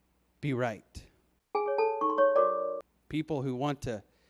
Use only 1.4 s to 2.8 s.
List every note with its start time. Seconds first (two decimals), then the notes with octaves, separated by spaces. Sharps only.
1.55 G#4 G#5
1.66 G#4 C#5
1.78 A4 A5
2.01 D#4 C#6
2.10 C6
2.18 C#5 C#6
2.36 F#4 A#4 C#5 D5 D6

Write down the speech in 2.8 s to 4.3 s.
people who want to